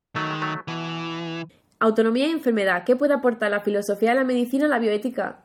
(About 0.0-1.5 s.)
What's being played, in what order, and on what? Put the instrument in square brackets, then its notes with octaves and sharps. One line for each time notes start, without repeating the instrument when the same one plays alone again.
[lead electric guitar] D#3 [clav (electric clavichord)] F#3 A3
[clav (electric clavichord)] G#3
F#3 A3
[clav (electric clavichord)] B2 [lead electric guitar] E3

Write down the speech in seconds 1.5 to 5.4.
Autonomía y enfermedad. ¿Qué puede aportar la filosofía de la medicina a la bioética?